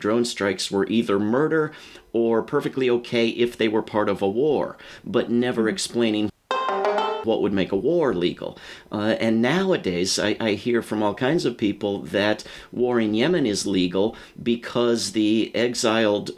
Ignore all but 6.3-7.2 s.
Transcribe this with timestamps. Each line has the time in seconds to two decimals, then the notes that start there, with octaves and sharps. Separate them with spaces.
6.51 C5
6.69 G3
6.85 G#3
6.98 A4